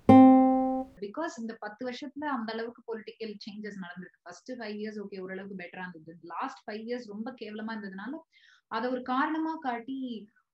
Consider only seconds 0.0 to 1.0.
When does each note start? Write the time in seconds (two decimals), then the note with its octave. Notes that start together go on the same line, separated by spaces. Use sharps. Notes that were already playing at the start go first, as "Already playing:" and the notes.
0.09 C4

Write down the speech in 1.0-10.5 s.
பிகாஸ் இந்த பத்து வருஷத்துல அந்த அளவுக்கு பொலிட்டிக்கல் சேஞ்சஸ் நடந்திருக்கு. ஃபர்ஸ்ட் ஃபைவ் இயர்ஸ் ஓகே ஓரளவுக்கு பெட்டரா இருந்தது. லாஸ்ட் ஃபைவ் இயர்ஸ் ரொம்ப கேவலமா இருந்ததுனால அதை ஒரு காரணமா காட்டி